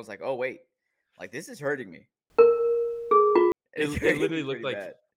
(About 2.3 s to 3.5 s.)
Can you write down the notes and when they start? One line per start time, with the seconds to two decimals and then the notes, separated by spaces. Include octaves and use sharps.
2.38 A#4
3.11 G#4
3.35 F4